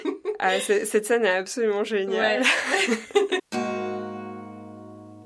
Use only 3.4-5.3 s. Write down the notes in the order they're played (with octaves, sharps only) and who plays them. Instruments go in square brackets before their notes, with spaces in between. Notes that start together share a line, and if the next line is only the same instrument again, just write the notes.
[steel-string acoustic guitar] G#2 A#3 F#4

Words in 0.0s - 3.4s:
ah, cette scène est absolument géniale. Ouais.